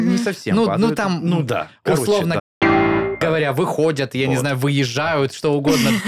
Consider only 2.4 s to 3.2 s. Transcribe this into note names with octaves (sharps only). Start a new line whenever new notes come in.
A1 G2 E4 G4 C7